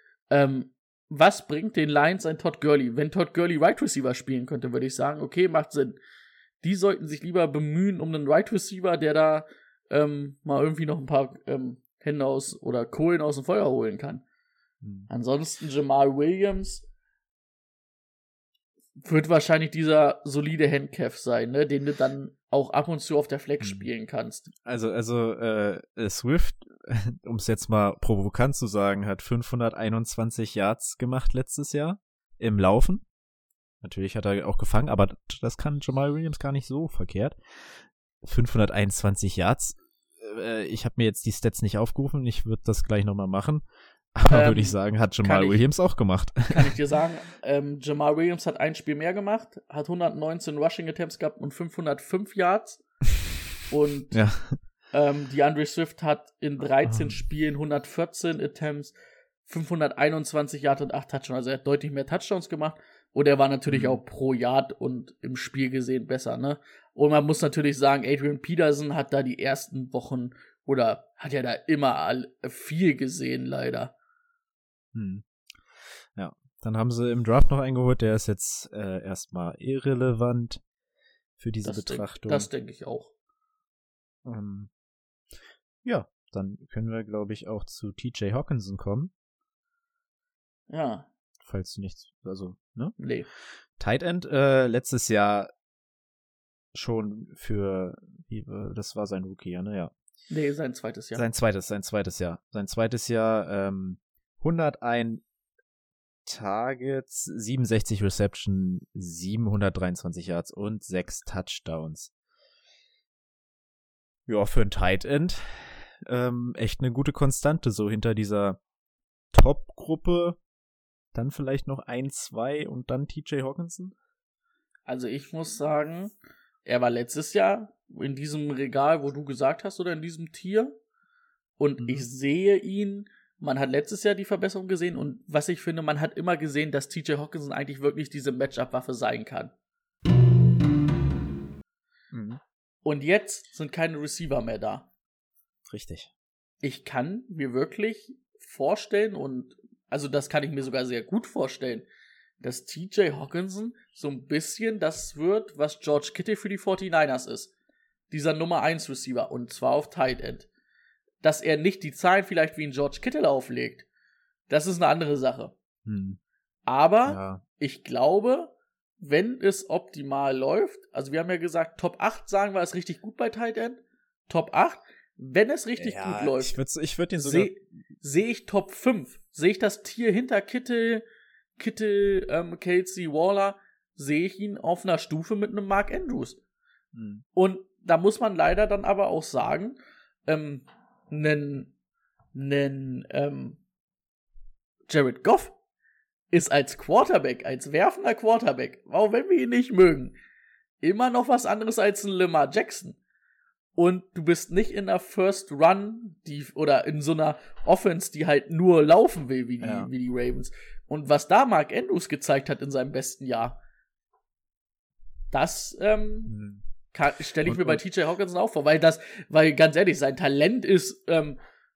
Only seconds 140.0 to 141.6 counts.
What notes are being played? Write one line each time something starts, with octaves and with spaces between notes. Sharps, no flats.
B2 F3
D3 D4
C#2
G#3